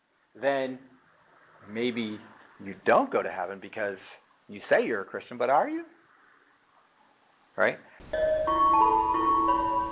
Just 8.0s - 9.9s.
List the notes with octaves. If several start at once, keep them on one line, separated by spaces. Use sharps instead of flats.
C#5 D#5
E4 C#6
A5
A4 B5
E4 C#6
C#5 B5